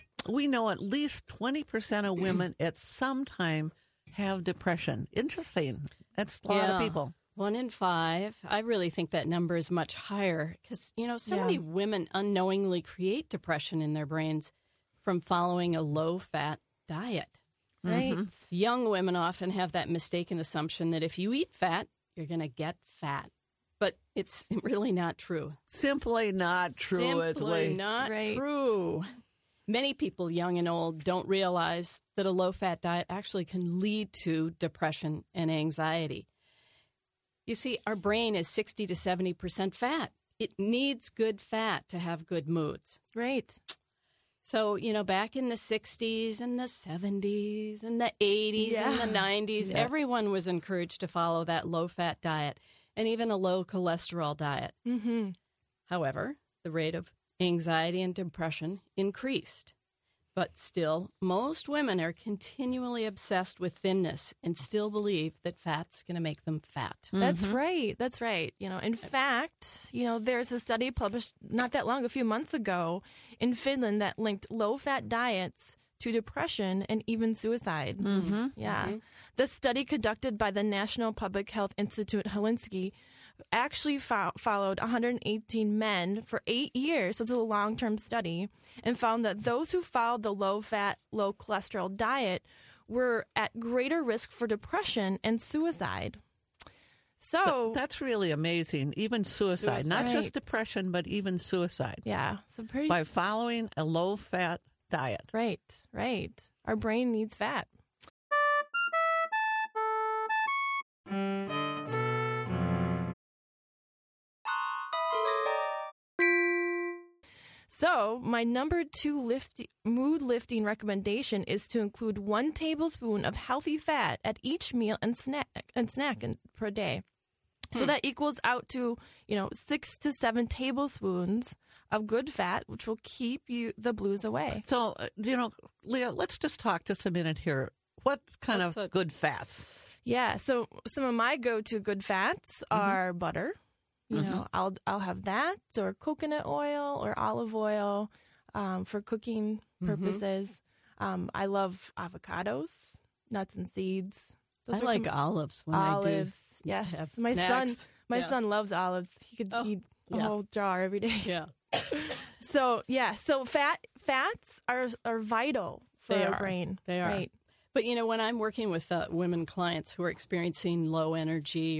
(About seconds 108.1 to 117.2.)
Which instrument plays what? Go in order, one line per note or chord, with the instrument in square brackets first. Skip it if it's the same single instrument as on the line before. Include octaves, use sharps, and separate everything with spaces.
[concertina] D5
F6
E5
A5
A4
A5
C#6
[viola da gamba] G3
D3 D#5
B2 A4
F2 B2 F#3
[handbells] A5 A#5 C6 C#6 D#6 F#6
E5 B5 D#6
A4 A#4 C6
C#5 D6 D#6 A#6
D5 D#5 G5 A#5
D6
F4 B6 D7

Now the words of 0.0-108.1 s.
we know at least 20% of women at some time have depression. Interesting. That's a lot of people. One in five. I really think that number is much higher because, you know, so Yeah. many women unknowingly create depression in their brains from following a low fat diet. Right. Mm-hmm. Young women often have that mistaken assumption that if you eat fat, you're going to get fat. But it's really not true. Simply not true. Simply it's not Right. true. Many people, young and old, don't realize that a low fat diet actually can lead to depression and anxiety. You see, our brain is 60 to 70% fat. It needs good fat to have good moods. Right. So, you know, back in the 60s and the 70s and the 80s and the 90s, everyone was encouraged to follow that low fat diet and even a low cholesterol diet. Mm-hmm. However, the rate of anxiety and depression increased. But still, most women are continually obsessed with thinness and still believe that fat's going to make them fat. That's mm-hmm. right. That's right. You know, in fact, you know, there's a study published not that long, a few months ago, in Finland that linked low-fat diets to depression and even suicide. Mm-hmm. Yeah, mm-hmm. the study conducted by the National Public Health Institute Helsinki actually fo- followed 118 men for eight years. So it's a long-term study, and found that those who followed the low-fat, low-cholesterol diet were at greater risk for depression and suicide. So That's really amazing. Even suicide, not Right. just depression, but even suicide. yeah, so pretty By following a low fat diet. right, right. Our brain needs fat.